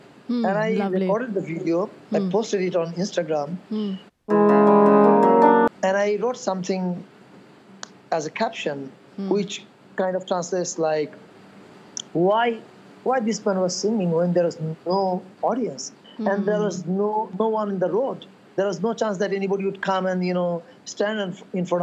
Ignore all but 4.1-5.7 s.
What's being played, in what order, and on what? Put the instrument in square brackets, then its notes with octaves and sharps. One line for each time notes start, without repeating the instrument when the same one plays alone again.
[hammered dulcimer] E3 [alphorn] G#3
[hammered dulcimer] C#3
G3
C#3
A#3
F#3
D4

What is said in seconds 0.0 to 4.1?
Hmm, and I lovely. recorded the video, I hmm. posted it on Instagram, hmm.